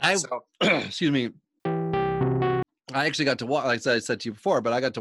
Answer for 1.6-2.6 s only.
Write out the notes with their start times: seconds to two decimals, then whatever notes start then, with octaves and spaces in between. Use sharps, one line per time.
1.65 E3 G4
1.93 C2 G4
2.21 C3 F#4
2.42 F#4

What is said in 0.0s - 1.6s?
I- so Excuse me.